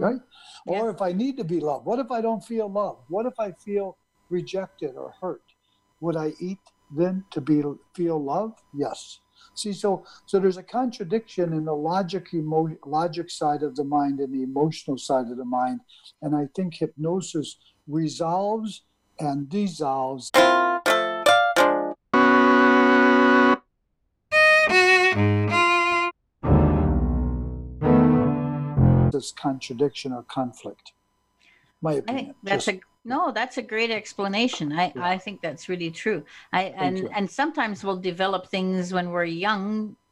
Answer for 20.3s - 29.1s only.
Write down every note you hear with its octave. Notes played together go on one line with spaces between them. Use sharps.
A#3 C4 E4 F4
F3 A3 A4
D5 F5
F3 G#3 D4
B3 C#4 F#4
D#5
F#4
G#2
F4
G#1 D#2 D3 G3
B1
E2 D#3 A3 B3
D3
F1 F3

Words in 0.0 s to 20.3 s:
right? Yeah. Or if I need to be loved, what if I don't feel loved? What if I feel rejected or hurt? Would I eat then to be feel love? Yes. See, so so there's a contradiction in the logic emo, logic side of the mind and the emotional side of the mind, and I think hypnosis resolves and dissolves